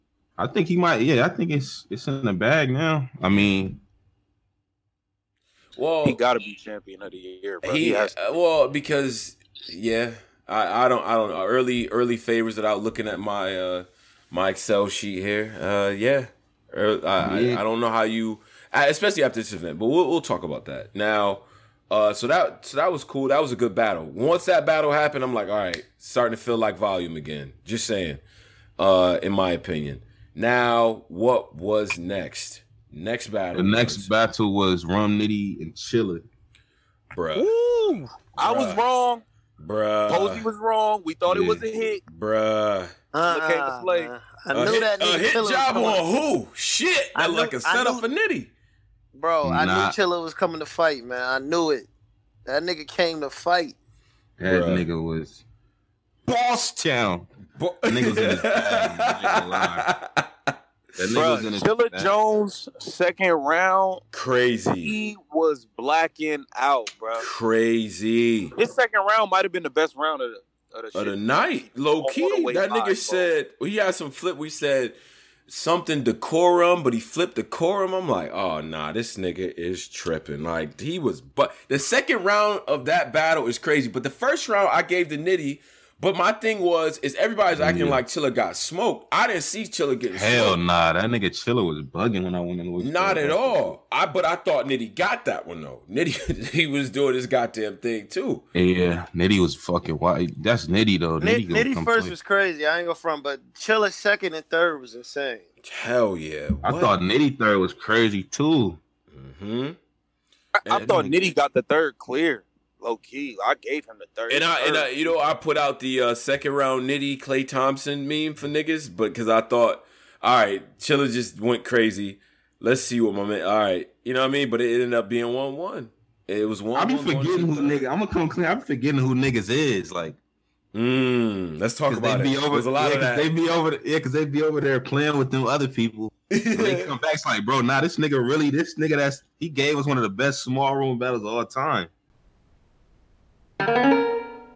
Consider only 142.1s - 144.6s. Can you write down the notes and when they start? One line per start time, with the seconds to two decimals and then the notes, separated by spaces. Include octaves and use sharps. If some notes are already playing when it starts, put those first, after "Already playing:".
143.60 G3
143.68 A#3
143.75 B3
143.83 C#4
143.91 A#4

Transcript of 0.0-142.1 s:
I think he might. Yeah, I think it's it's in the bag now. I mean, well, He got to be champion of the year, bro. He, He, has uh, well because yeah, I, I don't I don't know early early favors without looking at my uh my Excel sheet here. Uh, yeah, Ear- I, Yeah. I, I don't know how you, especially after this event, but we'll we'll talk about that now. Uh, so that so that was cool. That was a good battle. Once that battle happened, I'm like, all right, starting to feel like volume again. Just saying. Uh, in my opinion. Now, what was next? Next battle. The next was, battle was Rum Nitty and Chilla. bruh, Ooh, I was wrong. Bruh, Posey was wrong. We thought it was a hit. bruh. Uh-uh, came to uh-uh. play. man. I A knew hit, that a nigga hit Chilla was job on who? Shit, I that knew- like a I setup for Nitty. Bro, I Nah. knew Chilla was coming to fight, man. I knew it. That nigga came to fight. That Bruh. nigga was Boss Town. Bo- nigga was in his bag, I ain't gonna lie. That nigga Bro, was in his Chilla bag. Jones, second round, Crazy, he was blacking out, bro. crazy. His second round might have been the best round of the, of the, of the night, low key. That high, nigga bro. said he had some flip. We said something decorum, but he flipped decorum. I'm like, oh nah, this nigga is tripping. Like he was, but the second round of that battle is crazy. But the first round I gave the nitty. But my thing was, is everybody's acting Yeah. like Chilla got smoked. I didn't see Chilla getting Hell smoked. nah, that nigga Chilla was bugging when I went in the Not at all. I but I thought Nitty got that one though. Nitty he was doing his goddamn thing too. Yeah, Nitty was fucking wild. That's Nitty though. Nitty, gonna Nitty first play. was crazy. I ain't gonna front, but Chilla second and third was insane. Hell yeah. I thought Nitty third was crazy too. hmm I, I thought Nitty got the third clear, low key. I gave him the third. And I and I, you know I put out the uh, second round Nitty Klay Thompson meme for niggas, but because I thought, all right, Chilla just went crazy. Let's see what my man. All right, you know what I mean. But it ended up being one one. It was one. I be one, going forgetting to who the nigga. I'm gonna come clean. I be forgetting who niggas is. Like, Mm, let's talk about they it. be over. There's a lot yeah, of 'cause that. They be over. Yeah, because they be over there playing with them other people. They come back, it's like, bro, nah, this nigga really, this nigga that's he gave us one of the best small room battles of all time.